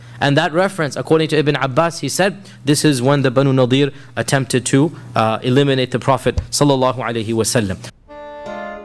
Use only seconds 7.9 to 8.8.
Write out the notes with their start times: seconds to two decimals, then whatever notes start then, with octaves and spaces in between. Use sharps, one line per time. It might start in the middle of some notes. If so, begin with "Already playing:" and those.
8.08 A3 D4
8.46 G#3 F4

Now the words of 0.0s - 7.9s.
And that reference, according to Ibn Abbas, he said, this is when the Banu Nadir attempted to uh, eliminate the Prophet sallallahu alaihi wasallam.